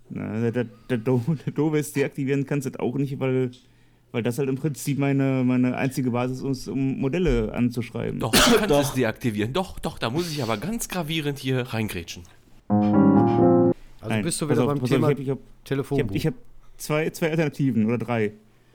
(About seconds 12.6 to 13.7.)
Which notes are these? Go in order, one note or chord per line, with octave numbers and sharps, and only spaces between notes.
G#2
D#3 G3 C#4
A#2
F3 C4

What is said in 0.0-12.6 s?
Na, der, der, Doofe ist, deaktivieren kannst du das auch nicht, weil, weil das halt im Prinzip meine, meine einzige Basis ist, um Modelle anzuschreiben. Doch, du kannst es deaktivieren. Doch, doch, da muss ich aber ganz gravierend hier reingrätschen.